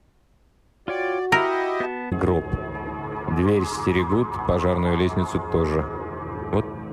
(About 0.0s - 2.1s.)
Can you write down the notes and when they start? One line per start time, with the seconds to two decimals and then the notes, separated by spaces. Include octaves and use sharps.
0.88 F4 F#4 C#5 D5 G5
1.32 E4 G4 A#4 D#5 F#5 B5 E6
1.80 B3 A5